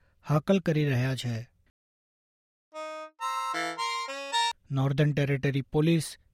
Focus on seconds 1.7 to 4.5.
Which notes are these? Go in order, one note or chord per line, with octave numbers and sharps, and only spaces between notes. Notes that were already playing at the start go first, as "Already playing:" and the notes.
D#4
C5 A#5 E6
E3 A4 F5
A#4 A#5 C6
C#4
A#4 A5 A#5